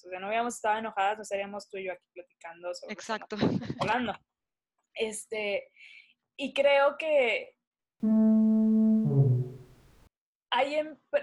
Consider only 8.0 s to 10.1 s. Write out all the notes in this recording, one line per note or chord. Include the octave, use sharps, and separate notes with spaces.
A3
D3
C#3
B2